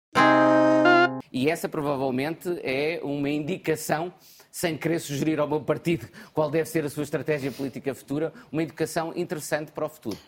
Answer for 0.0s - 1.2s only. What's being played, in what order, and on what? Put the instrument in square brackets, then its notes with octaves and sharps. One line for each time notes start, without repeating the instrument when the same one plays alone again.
[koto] C3 C4 G#4 [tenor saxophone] D#4
[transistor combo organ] F4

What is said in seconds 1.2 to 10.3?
E essa provavelmente é uma indicação sem querer sugerir ao meu partido qual deve ser a sua estratégia política futura, uma educação interessante para o futuro.